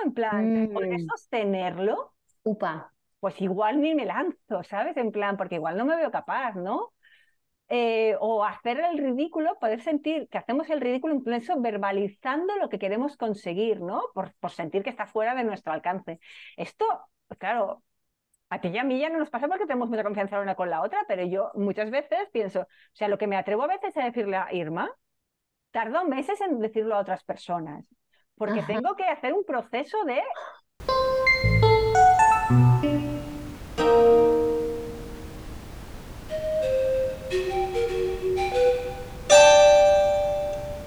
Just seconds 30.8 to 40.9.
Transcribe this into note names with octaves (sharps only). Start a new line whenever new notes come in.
C5
C7
A1
A4
F#5
A5
E6
B2
D4
A#3 C4 D#4 E5 G5 A#5
D#5
C5
F#4
G5
A#4
F#4
G5
B4
D5 G5 A5